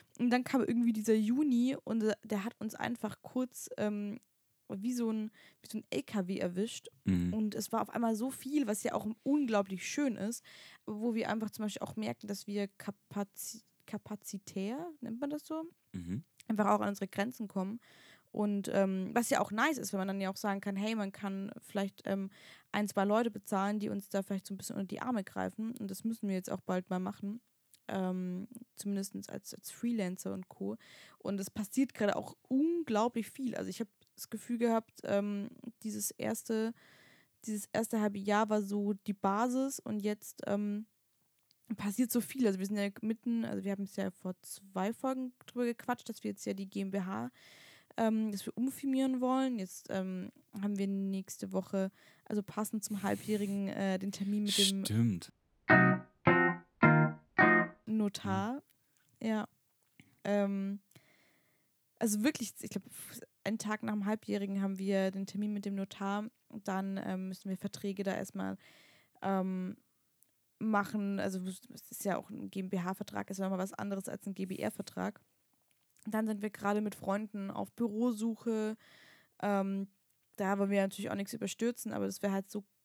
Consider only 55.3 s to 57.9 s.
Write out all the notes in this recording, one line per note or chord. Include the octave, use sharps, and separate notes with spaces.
C3 F#3 A3 D#4 F#4
F3 C4 F#4
D#3 A#3 F4
F3 A3 D#4 F#4